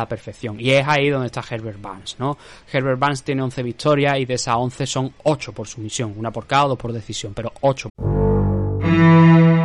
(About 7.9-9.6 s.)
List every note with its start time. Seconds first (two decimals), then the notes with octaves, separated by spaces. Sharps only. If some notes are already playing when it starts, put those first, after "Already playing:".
8.01 G1
8.84 E3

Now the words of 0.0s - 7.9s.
la perfección. Y es ahí donde está Herbert Barnes, ¿no? Herbert Barnes tiene 11 victorias y de esas 11 son 8 por sumisión, una por KO, dos por decisión, pero 8